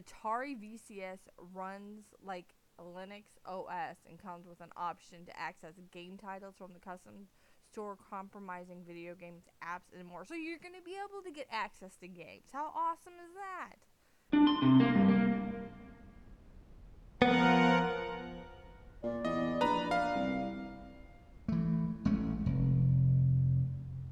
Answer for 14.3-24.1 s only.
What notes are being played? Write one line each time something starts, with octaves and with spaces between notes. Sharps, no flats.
D4
C6
C3
A#3
G2
A#3
F3 B3 A#4 F#5
A#2 D5
E2 D#5
A#1 B4 A#5
F5
C2
E3 A3
A1 G#3 A3 C#4
F1